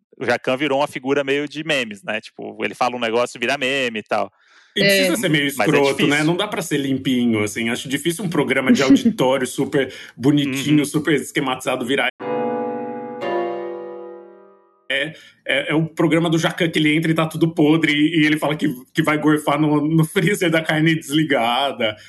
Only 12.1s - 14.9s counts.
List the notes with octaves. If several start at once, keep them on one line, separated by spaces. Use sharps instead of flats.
B2 D3 A#3 G4 B4 G#5
G3 F4 C#5 D#5 F5 B5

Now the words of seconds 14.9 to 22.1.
É, é, é, o programa do Jacan que ele entra e tá tudo podre e, e ele fala que, que vai gorfar no, no freezer da carne desligada.